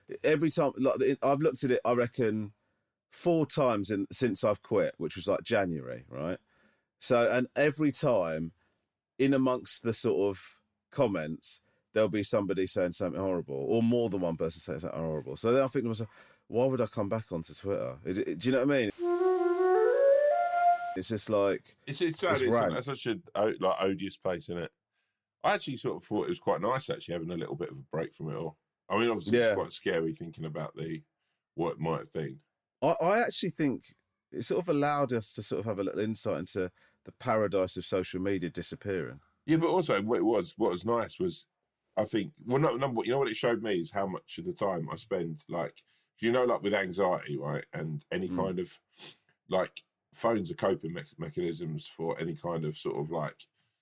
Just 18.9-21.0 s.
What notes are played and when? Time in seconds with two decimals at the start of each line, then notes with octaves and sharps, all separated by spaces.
18.99 F4
19.17 F#4
19.37 F4
19.56 F#4
19.75 A4
19.85 B4
19.93 C#5
20.12 D5
20.31 F5
20.51 F5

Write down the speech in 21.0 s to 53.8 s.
It's just like, It's it's sad. It's It's, such a o- like odious place, isn't it? I actually sort of thought it was quite nice, actually having a little bit of a break from it all. I mean, obviously, Yeah. it's quite scary thinking about the what it might have been. I, I actually think it sort of allowed us to sort of have a little insight into the paradise of social media disappearing. Yeah, but also what it was, what was nice was, I think, well, no, number, you know what it showed me is how much of the time I spend, like, you know, like with anxiety, right, and any Mm. kind of, like, phones are coping me- mechanisms for any kind of sort of like,